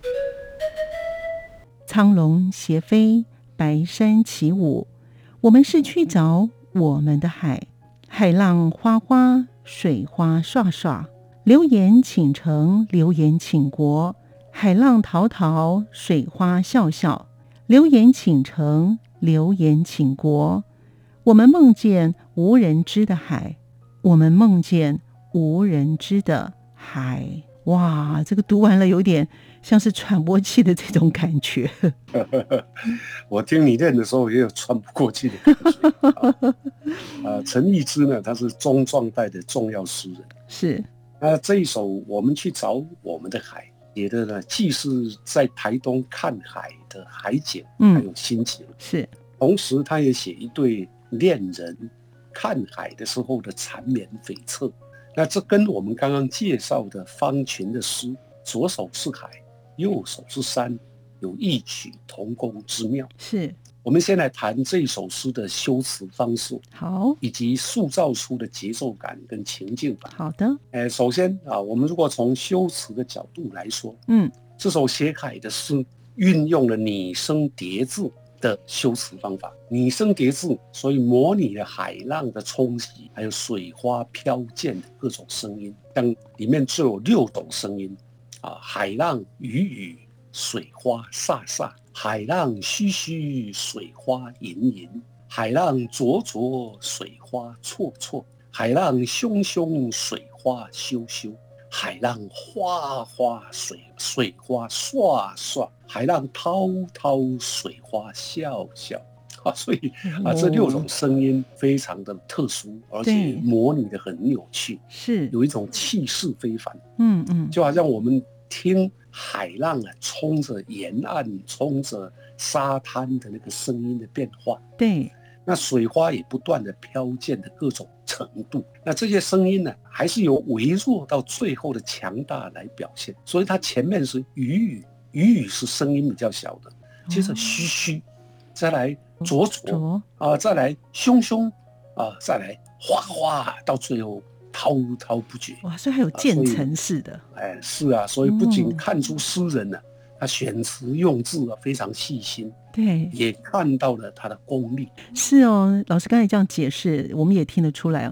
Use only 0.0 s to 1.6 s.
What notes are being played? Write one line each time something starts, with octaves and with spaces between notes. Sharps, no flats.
B4
C#5
D#5
D#5
E5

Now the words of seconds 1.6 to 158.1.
苍龙斜飞，白山起舞。我们是去找我们的海。海浪哗哗，水花刷刷。流言倾城，流言倾国。海浪滔滔，水花笑笑。流言倾城，流言倾国。我们梦见无人知的海，我们梦见无人知的海。哇，这个读完了有点像是喘不过气的这种感觉。我听你念的时候也有喘不过气的感觉。啊， 陈逸之呢，他是中壮代的重要诗人。是。那这一首《我们去找我们的海》写的呢，既是在台东看海的海景，嗯，还有心情。是。同时，他也写一对恋人看海的时候的缠绵悱恻。那这跟我们刚刚介绍的方群的诗“左手是海，右手是山”有异曲同工之妙。是，我们先来谈这首诗的修辞方式，好，以及塑造出的节奏感跟情境吧。好的，哎，首先啊，我们如果从修辞的角度来说，嗯，这首写海的诗运用了拟声叠字。的修辞方法，拟声叠字，所以模拟了海浪的冲击，还有水花飘溅的各种声音。像里面就有六种声音，啊，海浪雨雨，水花飒飒，海浪嘘嘘，水花盈盈，海浪灼灼，水花错错，海浪汹汹，水花羞羞。海浪哗哗，水水花唰唰；海浪滔滔，水花笑笑。啊，所以啊，这六种声音非常的特殊，而且模拟的很有趣，是。有一种气势非凡。嗯嗯，就好像我们听海浪啊，冲着沿岸、冲着沙滩的那个声音的变化。对。那水花也不断的飘溅的各种程度，那这些声音呢，还是由微弱到最后的强大来表现。所以它前面是雨雨，雨雨是声音比较小的，接着嘘嘘，再来灼灼啊，再来汹汹啊，再来哗哗，到最后滔滔不绝。哇，所以还有渐层式的。哎，是啊，所以不仅看出诗人呢。他选词用字啊非常细心，对，也看到了他的功力。是哦，老师刚才这样解释，我们也听得出来哦。